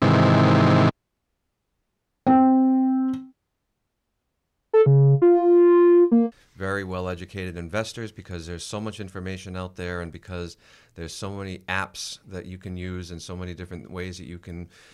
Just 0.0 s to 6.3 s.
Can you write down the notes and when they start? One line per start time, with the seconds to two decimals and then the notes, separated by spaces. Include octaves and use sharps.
0.02 G#2 C3 D#3 E3
2.27 C4
4.73 A4
4.86 C#3
5.22 F4
6.11 A#3